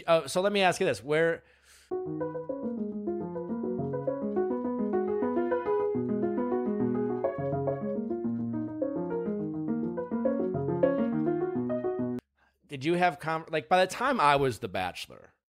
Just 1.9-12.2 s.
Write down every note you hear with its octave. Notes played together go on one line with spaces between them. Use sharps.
F#4
D#3
B4
B4
C#4
A#3
G#3
G#3
F4
F3
B4
A#3
F#3
C#3
B4
C#4
G#3
F#4
B3
B3
G#3
F#4
G#4
B3
F4
B4
G#4
G#4
B2
G#3
F4
B3
F#4
G#3
B2
G#4
F#4
C#5
C#3
C#3
C#5
G#3
A#3
F4
A#2
A#2
D#4
D#4
C#4
F3
A#4
G#3
D#3
D#3
A#3
F3
B4
A#3
C#4
F#3
C#3
F3
C#4
A#3
D#3
F4
F#4
B2
D#5
F#4
B2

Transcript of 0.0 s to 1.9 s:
Oh, so let me ask you this: Where